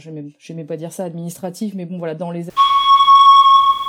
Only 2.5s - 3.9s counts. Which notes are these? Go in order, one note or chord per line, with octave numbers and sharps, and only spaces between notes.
C#6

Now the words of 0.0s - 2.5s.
je n'aimais pas dire ça administratif, mais bon voilà, dans les